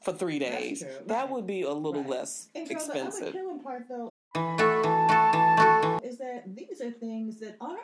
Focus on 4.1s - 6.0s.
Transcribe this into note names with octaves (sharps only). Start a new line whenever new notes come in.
E3 B5
A3 F#4 A4
E3 A5
A3 F#4 A4
E3 A5
A3 F#4 A4
E3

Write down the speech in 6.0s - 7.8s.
is that these are things that our